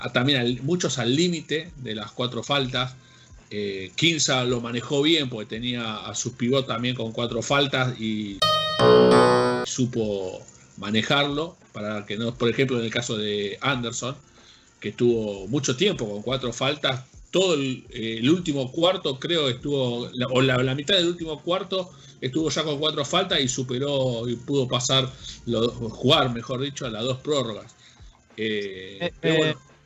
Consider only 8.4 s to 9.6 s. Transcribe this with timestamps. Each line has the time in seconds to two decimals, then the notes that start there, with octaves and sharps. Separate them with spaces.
8.42 D#5
8.80 B1
9.11 B2